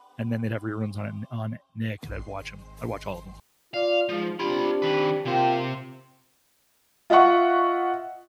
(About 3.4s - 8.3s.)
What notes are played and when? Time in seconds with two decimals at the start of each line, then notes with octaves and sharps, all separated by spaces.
3.74 F4 D5 F5
4.09 G#2 F3
4.39 C4 D4 F4 G4 B5
4.82 D#3 B4
5.25 C3 A#3 F4 C5 G5
7.10 F4 D#5 E5 F#5 C#6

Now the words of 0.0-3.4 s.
and then they'd have reruns on on Nick, and I'd watch them. I'd watch all of them.